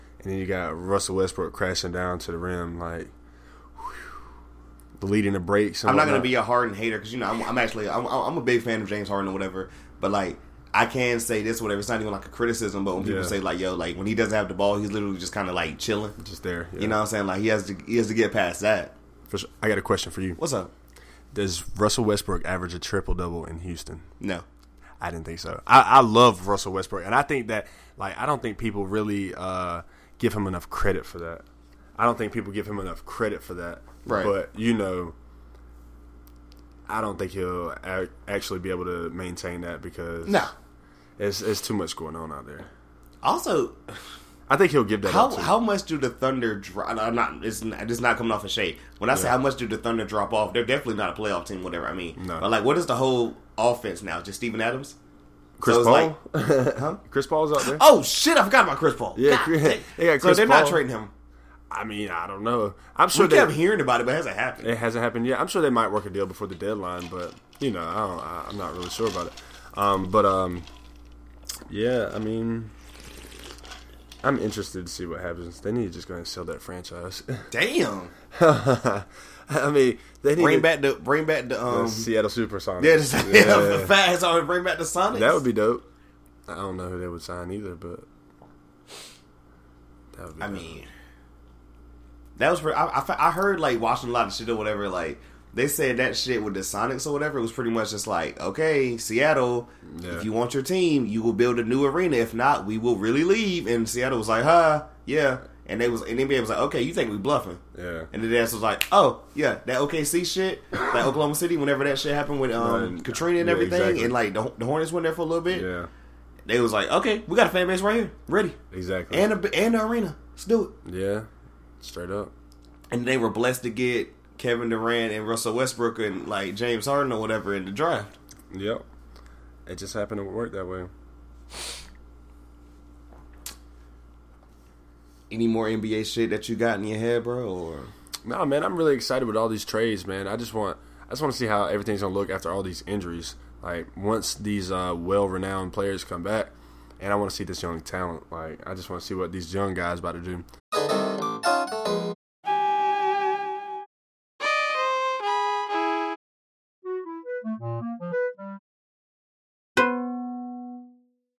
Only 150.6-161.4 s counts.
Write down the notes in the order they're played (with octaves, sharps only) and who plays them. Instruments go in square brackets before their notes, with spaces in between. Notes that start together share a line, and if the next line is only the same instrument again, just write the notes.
[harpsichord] D3 D#4 G#4 B4 D#5 D#6
C2 C3 D#3 A3 A4 D#5
A1 D6
C#4 D#4 F4 F5 F#5 A5
A3 F#5
A#1 G#3 B4
[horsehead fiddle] G4 G#5
[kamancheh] D5 D#5
C5
G#4 B5
E4 G#4
[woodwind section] F#4
E4
B4
A3
A#2
A#3
F3
B4
G3
[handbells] B3 [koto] B4 C5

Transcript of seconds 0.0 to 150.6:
and then you got Russell Westbrook crashing down to the rim, like leading the breaks. I'm not gonna be a Harden hater because you know I'm, I'm actually I'm, I'm a big fan of James Harden or whatever. But like I can say this whatever. It's not even like a criticism, but when people Yeah. say like yo like when he doesn't have the ball, he's literally just kind of like chilling. just there. yeah. You know what I'm saying? Like he has to he has to get past that. For sure. I got a question for you. What's up? Does Russell Westbrook average a triple double in Houston? No. I didn't think so. I, I love Russell Westbrook, and I think that like I don't think people really uh, give him enough credit for that. I don't think people give him enough credit for that. Right. But you know, I don't think he'll a- actually be able to maintain that because No. it's it's too much going on out there. Also, I think he'll give that how how much do the Thunder drop? I'm not. It's not, it's not coming off a shade. When I say how much do the Thunder drop off, they're definitely not a playoff team. Whatever I mean. No. But like, what is the whole offense now? Just Steven Adams. Chris so Paul, like- huh? Chris Paul's out there. Oh shit! I forgot about Chris Paul. Yeah, God Chris- they got so Chris they're not Paul. trading him. I mean, I don't know. I'm sure We they, kept hearing about it, but it hasn't happened. It hasn't happened yet. I'm sure they might work a deal before the deadline, but you know, I don't, I, I'm not really sure about it. Um, but um, yeah, I mean, I'm interested to see what happens. They need to just go and sell that franchise. Damn. I mean, they need Bring to, back the bring back the the um. Seattle SuperSonics. Yeah, just, yeah, fast on bring back the Sonics. that would be dope. I don't know who they would sign either, but that would be. I dope. mean, that was. Pretty, I, I I heard like watching a lot of shit or whatever. Like they said that shit with the Sonics or whatever. It was pretty much just like, okay, Seattle, Yeah. if you want your team, you will build a new arena. If not, we will really leave. And Seattle was like, huh, yeah. And they was and NBA was like, okay, you think we bluffing? yeah, And the dance was like, oh yeah, that OKC shit, like Oklahoma City. Whenever that shit happened with um Right. Katrina and Yeah, everything, exactly. and like the, the Hornets went there for a little bit. yeah, They was like, okay, we got a fan base right here, ready, exactly. and a, and the arena. Let's do it. yeah, straight up. and they were blessed to get Kevin Durant and Russell Westbrook and like James Harden or whatever in the draft. Yep. It just happened to work that way. Any more NBA shit that you got in your head, bro? Or No, man, I'm really excited with all these trades, man. I just want, I just want to see how everything's gonna look after all these injuries. Like once these uh, well-renowned players come back, and I want to see this young talent. Like I just want to see what these young guys about to do